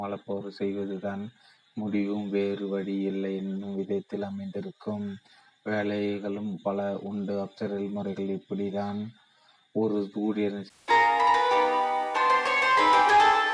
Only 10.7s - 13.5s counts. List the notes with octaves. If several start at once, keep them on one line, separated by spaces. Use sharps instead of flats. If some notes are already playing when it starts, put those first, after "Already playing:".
C#4 F4 G#4 A#4 A#5
B5
A#5
B4 B5
B3 D#4 G4
B3 D4 G4 C5 C6
C5 C6
C#5 C#6
C5 C6
C4 D#4 G#4 B4 B5
G4 G5
G#4 G#5
A4 A5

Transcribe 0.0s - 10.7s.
அளப்பவர் செய்வதுதான் முடிவும். வேறு வழி இல்லை என்னும் விதத்தில் அமைந்திருக்கும். வேலைகளும் பல உண்டு. அப்சரல் முறைகள் இப்படிதான். ஒரு ஊழியரின்